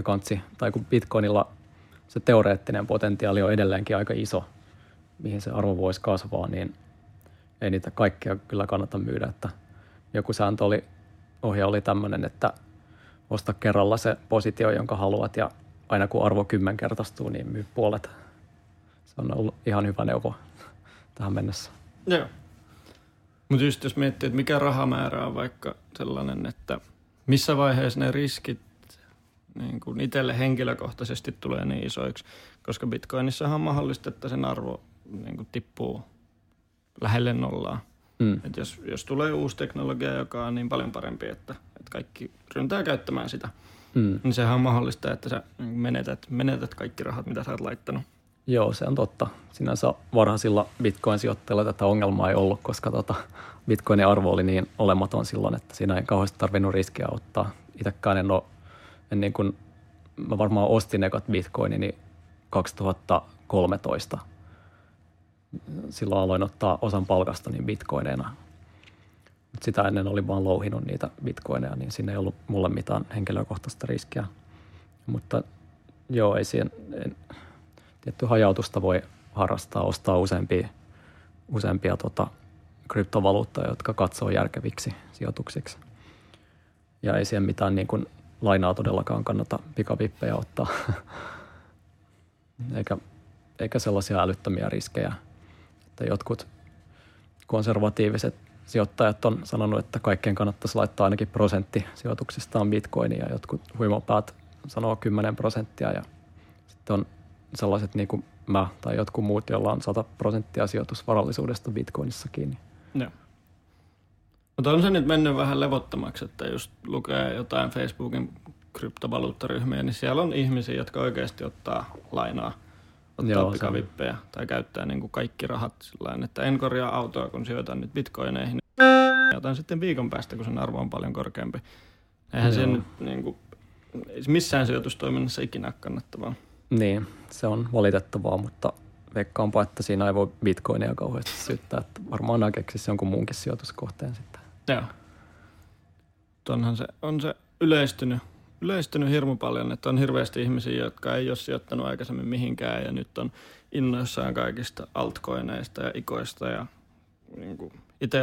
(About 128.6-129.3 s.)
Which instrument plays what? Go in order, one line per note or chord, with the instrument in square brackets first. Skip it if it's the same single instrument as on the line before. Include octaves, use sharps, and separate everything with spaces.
[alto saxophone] C4 [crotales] G6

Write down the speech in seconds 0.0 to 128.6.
kansi, tai kun Bitcoinilla se teoreettinen potentiaali on edelleenkin aika iso, mihin se arvo voisi kasvaa, niin ei niitä kaikkea kyllä kannata myydä. Että joku sääntö oli, ohje oli tämmöinen, että osta kerralla se positio, jonka haluat ja aina kun arvo kymmenkertaistuu, niin myy puolet. Se on ollut ihan hyvä neuvo tähän mennessä. Joo. Mutta just jos miettii, että mikä rahamäärä on vaikka sellainen, että missä vaiheessa ne riskit niin kuin itselle henkilökohtaisesti tulee niin isoiksi, koska bitcoinissahan on mahdollista, että sen arvo niin kuin tippuu lähelle nollaa. Mm. Et jos, jos tulee uusi teknologia, joka on niin paljon parempi, että, että kaikki ryntää käyttämään sitä, mm. niin sehän on mahdollista, että sä menetät, menetät kaikki rahat, mitä sä oot laittanut. Joo, se on totta. Sinänsä varhaisilla bitcoin-sijoittajilla tätä ongelmaa ei ollut, koska tota, bitcoinin arvo oli niin olematon silloin, että siinä ei kauheasti tarvinnut riskiä ottaa. Itsekään en ole, en niin kuin, mä varmaan ostin ekat bitcoinini 2013. Silloin aloin ottaa osan palkasta niin bitcoineina. Mut sitä ennen oli vaan louhinut niitä bitcoineja, niin siinä ei ollut mulle mitään henkilökohtaista riskiä. Mutta joo, ei siihen, en, tietty hajautusta voi harrastaa, ostaa useampia, useampia tota, kryptovaluuttoja, jotka katsoo järkeviksi sijoituksiksi. Ja ei siihen mitään niin kuin, lainaa todellakaan kannata pikavippejä ottaa, eikä, eikä sellaisia älyttömiä riskejä. Että jotkut konservatiiviset sijoittajat on sanonut, että kaikkien kannattaisi laittaa ainakin prosentti sijoituksistaan bitcoinia ja jotkut huimapäät sanoo 10 prosenttia ja sitten on sellaiset niin kuin mä tai jotkut muut, joilla on 100 prosenttia sijoitusvarallisuudesta bitcoinissa kiinni. Joo. Mutta on se nyt mennyt vähän levottomaksi, että just lukee jotain Facebookin kryptovaluuttaryhmiä, niin siellä on ihmisiä, jotka oikeasti ottaa lainaa, ottaa Joo, pikavippejä tai käyttää niin kuin kaikki rahat sillä että en korjaa autoa, kun sijoitan nyt bitcoineihin